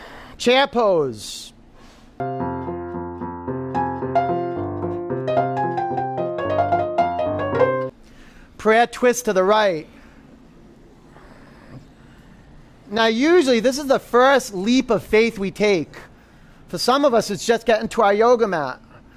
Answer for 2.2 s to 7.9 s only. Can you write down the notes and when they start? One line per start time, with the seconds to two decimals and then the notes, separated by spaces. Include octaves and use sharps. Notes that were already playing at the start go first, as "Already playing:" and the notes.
Already playing: C3 F5
2.40 F2
2.67 F3
2.94 F2
3.21 F2
3.48 C3
3.75 F2 G#5
4.02 C3
4.15 F5
4.29 F3
4.56 G1
4.82 F3
5.10 C3
5.28 D#5
5.37 C3 F5
5.57 G#5
5.64 F3
5.77 G5
5.90 C3
5.97 G5
6.18 F3 D#5
6.38 C#5
6.44 G1
6.50 D#5
6.58 F5
6.72 F3 F5
6.79 D#5
6.98 F2 F5
7.19 D#5
7.26 G1
7.39 C#5
7.52 C3 A#4
7.59 C5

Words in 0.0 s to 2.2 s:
Chair pose.